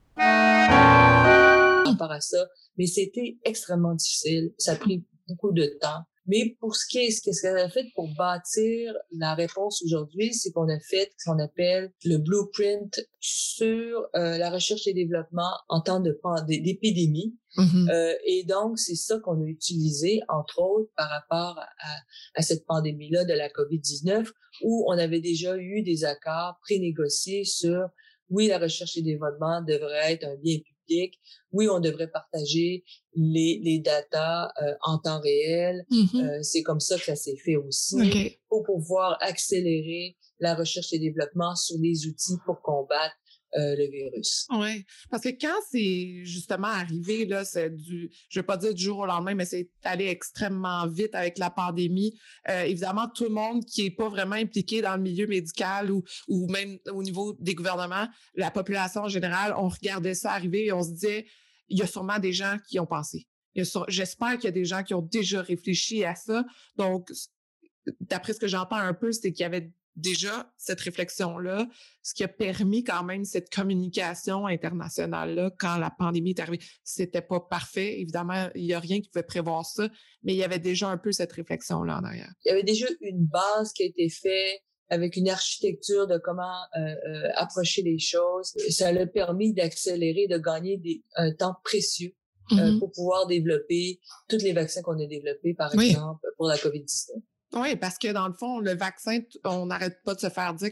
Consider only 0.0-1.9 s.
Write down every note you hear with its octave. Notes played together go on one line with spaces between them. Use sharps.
A3 D#4 F#5
E2 A#2 B3 C#4 A4 G5 A5
F#4 D#5 F#6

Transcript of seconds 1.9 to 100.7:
rapport à ça. mais c'était extrêmement difficile. Ça a pris beaucoup de temps. Mais pour ce qui est, ce qu'on a fait pour bâtir la réponse aujourd'hui, c'est qu'on a fait ce qu'on appelle le blueprint sur euh, la recherche et développement en temps de d'épidémie. Mm-hmm. euh, et donc, c'est ça qu'on a utilisé, entre autres, par rapport à, à cette pandémie-là de la COVID-19, où on avait déjà eu des accords prénégociés sur, oui, la recherche et développement devrait être un bien oui, on devrait partager les, les datas euh, en temps réel. Mm-hmm. Euh, c'est comme ça que ça s'est fait aussi pour pouvoir accélérer la recherche et développement sur des outils pour combattre euh, le virus. Oui, parce que quand c'est justement arrivé, là, c'est du, je vais pas dire du jour au lendemain, mais c'est allé extrêmement vite avec la pandémie. Euh, évidemment, tout le monde qui est pas vraiment impliqué dans le milieu médical ou, ou même au niveau des gouvernements, la population en général, on regardait ça arriver et on se disait, il y a sûrement des gens qui ont pensé. J'espère qu'il y a des gens qui ont déjà réfléchi à ça. Donc, d'après ce que j'entends un peu, c'est qu'il y avait déjà cette réflexion-là, ce qui a permis quand même cette communication internationale-là quand la pandémie est arrivée. C'était pas parfait, évidemment, il y a rien qui pouvait prévoir ça, mais il y avait déjà un peu cette réflexion-là en arrière. Il y avait déjà une base qui a été faite avec une architecture de comment euh, euh, approcher les choses. Ça a permis d'accélérer, de gagner des, un temps précieux euh, mm-hmm. pour pouvoir développer tous les vaccins qu'on a développés, par exemple, pour la COVID-19. Oui, parce que dans le fond, le vaccin, on n'arrête pas de se faire dire